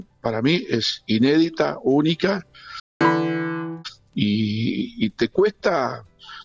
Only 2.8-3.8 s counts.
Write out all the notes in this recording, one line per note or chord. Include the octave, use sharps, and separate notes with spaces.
D3 E3 B5